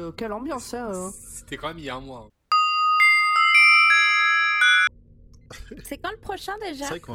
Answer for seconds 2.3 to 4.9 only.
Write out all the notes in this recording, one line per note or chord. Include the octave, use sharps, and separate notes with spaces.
D#6
C7
E6
D7
G#6
F#6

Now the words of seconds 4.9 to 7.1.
hein. C'est quand le prochain déjà C'est vrai qu'on...